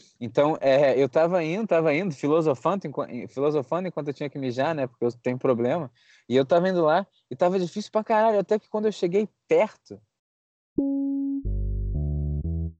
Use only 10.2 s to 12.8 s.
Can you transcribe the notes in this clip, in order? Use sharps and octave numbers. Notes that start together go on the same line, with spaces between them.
C#4
G1
D2
E2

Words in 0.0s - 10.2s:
Então, é, eu estava indo, estava indo, filosofando, filosofando enquanto eu tinha que mijar, né? Porque eu tenho problema. E eu estava indo lá e estava difícil pra caralho. Até que quando eu cheguei perto,